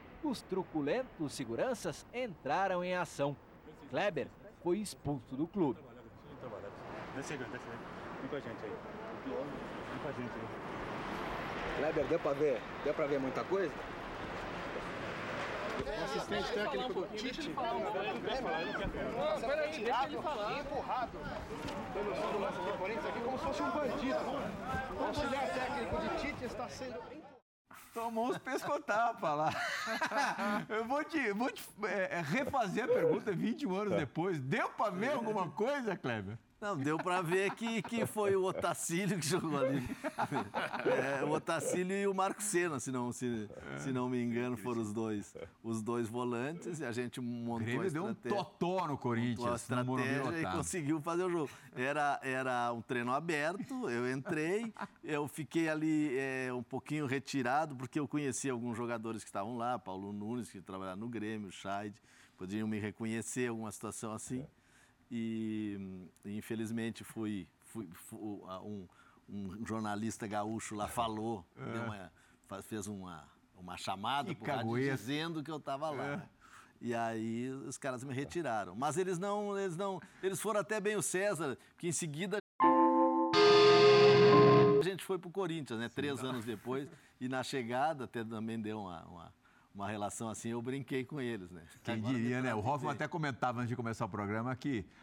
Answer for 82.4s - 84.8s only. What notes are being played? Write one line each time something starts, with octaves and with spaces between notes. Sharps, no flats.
C4 E4 A5 C6
C2 F3 G#4
E3 D4 C6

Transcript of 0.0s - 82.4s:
os truculentos seguranças entraram em ação. Kleber foi expulso do clube. Desce aí, desce aí. Vem com a gente aí. Vem com a gente aí. Kleber, deu pra ver? Deu pra ver muita coisa? O assistente técnico do Tite. Peraí, deixa ele falar. Empurrado. Tem noção do lance Corinthians aqui como se fosse um bandido. O auxiliar técnico de Tite está sendo Tomou uns pescotapas lá. Eu vou te, vou te é, é refazer a pergunta 21 anos depois. Deu para ver alguma coisa, Kleber? Não, deu para ver que, que foi o Otacílio que jogou ali. É, o Otacílio e o Marco Senna, se não, se, se não me engano, foram os dois, os dois volantes e a gente montou Grêmio a deu um totó no Corinthians, a estratégia e conseguiu fazer o jogo. Era, era um treino aberto, eu entrei, eu fiquei ali é, um pouquinho retirado, porque eu conhecia alguns jogadores que estavam lá, Paulo Nunes, que trabalhava no Grêmio, Scheid, podiam me reconhecer, alguma situação assim e, infelizmente fui, fui, fui um, um, jornalista gaúcho lá falou, é. uma, fez uma, uma chamada rádio dizendo que eu estava lá. É. E aí os caras me retiraram. Mas eles não, eles não, eles foram até bem o César, que em seguida a